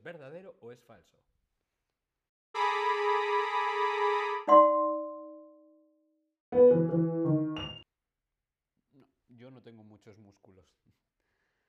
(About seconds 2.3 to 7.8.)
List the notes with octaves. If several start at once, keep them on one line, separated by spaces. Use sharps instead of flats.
G#4 A4 A#5 B5 D6 D#6
D#4 D5 F#5 C6
B3
E3
E3
D#3
F7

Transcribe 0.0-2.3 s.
verdadero o es falso?